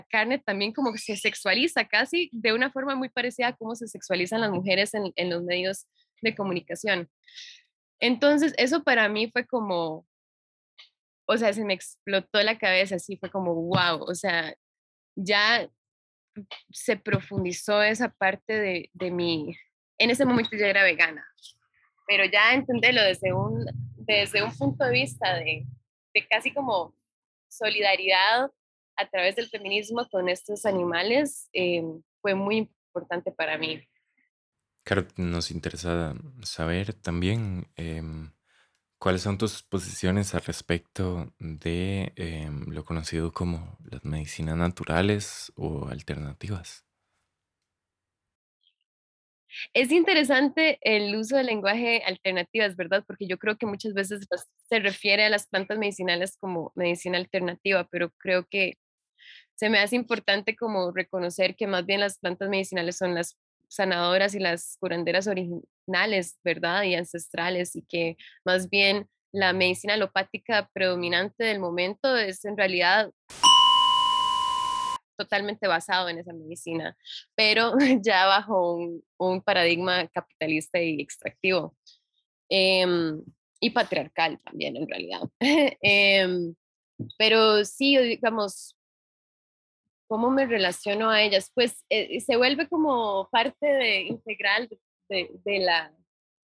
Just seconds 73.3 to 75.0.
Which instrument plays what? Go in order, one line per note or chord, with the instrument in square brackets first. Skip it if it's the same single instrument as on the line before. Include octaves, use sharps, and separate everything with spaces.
[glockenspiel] B5 C6 F#7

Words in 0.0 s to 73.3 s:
carne también como que se sexualiza casi de una forma muy parecida a cómo se sexualizan las mujeres en, en los medios de comunicación. Entonces, eso para mí fue como, o sea, se me explotó la cabeza, así fue como, wow, o sea, ya se profundizó esa parte de, de mi, en ese momento yo era vegana, pero ya entenderlo desde un, desde un punto de vista de, de casi como solidaridad a través del feminismo con estos animales eh, fue muy importante para mí. Claro, nos interesa saber también em, ¿Cuáles son tus posiciones al respecto de em, lo conocido como las medicinas naturales o alternativas? Es interesante el uso del lenguaje alternativas, ¿verdad? Porque yo creo que muchas veces se refiere a las plantas medicinales como medicina alternativa, pero creo que se me hace importante como reconocer que más bien las plantas medicinales son las sanadoras y las curanderas originales, ¿verdad? Y ancestrales, y que más bien la medicina alopática predominante del momento es en realidad